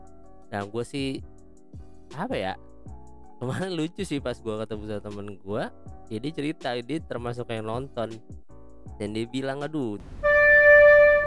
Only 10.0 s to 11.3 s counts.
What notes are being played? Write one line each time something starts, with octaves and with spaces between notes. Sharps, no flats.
D5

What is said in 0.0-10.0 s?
Dan gue sih apa ya kemarin lucu sih pas gue ketemu sama temen gue jadi cerita dia termasuk yang nonton. Dan dia bilang aduh